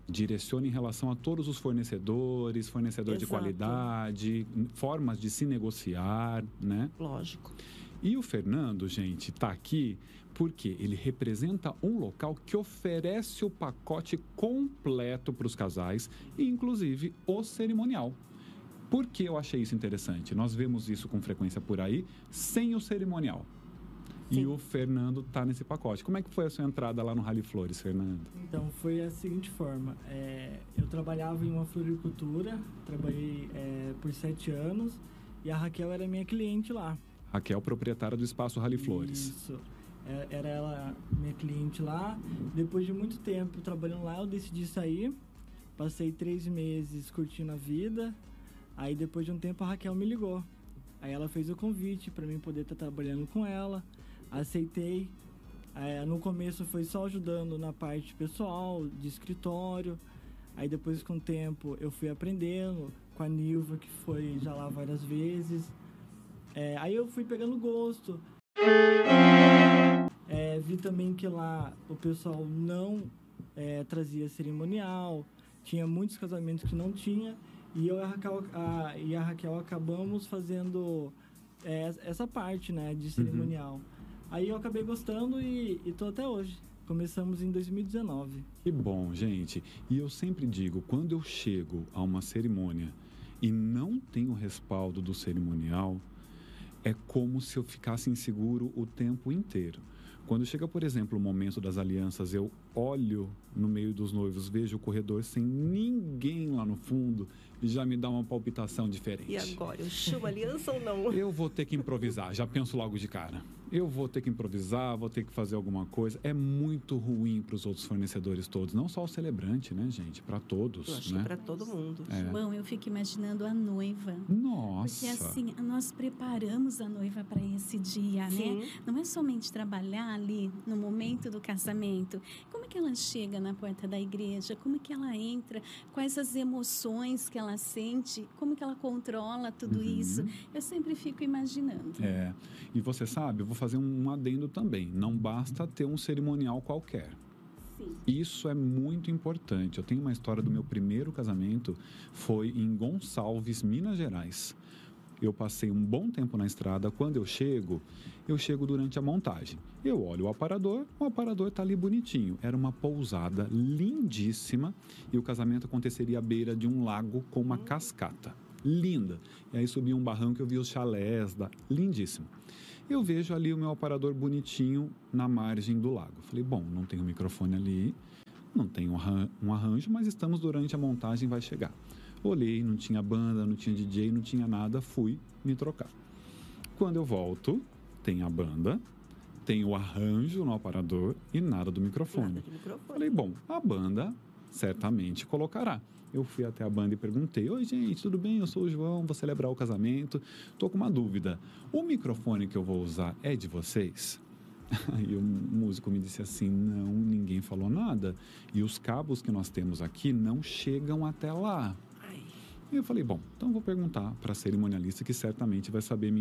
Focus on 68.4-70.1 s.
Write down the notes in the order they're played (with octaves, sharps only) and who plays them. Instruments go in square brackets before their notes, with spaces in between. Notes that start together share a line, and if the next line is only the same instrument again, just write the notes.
[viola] A3 G#4
[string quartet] F3 C4 [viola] C#4 E5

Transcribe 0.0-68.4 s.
Direcione em relação a todos os fornecedores, fornecedor de Exato. qualidade, formas de se negociar, né? Lógico. E o Fernando, gente, está aqui porque ele representa um local que oferece o pacote completo para os casais, inclusive o cerimonial. Por que eu achei isso interessante? Nós vemos isso com frequência por aí, sem o cerimonial. E Sim. o Fernando está nesse pacote. Como é que foi a sua entrada lá no Rally Flores, Fernando? Então, foi a seguinte forma. é, eu trabalhava em uma floricultura, trabalhei é, por sete anos e a Raquel era minha cliente lá. Raquel, proprietária do espaço Rally Flores. Isso. É, Era ela minha cliente lá. Depois de muito tempo trabalhando lá, eu decidi sair. Passei três meses curtindo a vida. Aí depois de um tempo a Raquel me ligou. Aí ela fez o convite para mim poder estar trabalhando com ela. Aceitei. É, no começo foi só ajudando na parte pessoal, de escritório. Aí depois com o tempo eu fui aprendendo com a Nilva, que foi já lá várias vezes. É, aí eu fui pegando gosto.